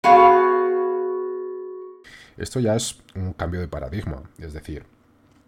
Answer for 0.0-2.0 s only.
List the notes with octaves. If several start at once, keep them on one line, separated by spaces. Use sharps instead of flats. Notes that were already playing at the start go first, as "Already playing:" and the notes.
B3 F#4 G#4 F5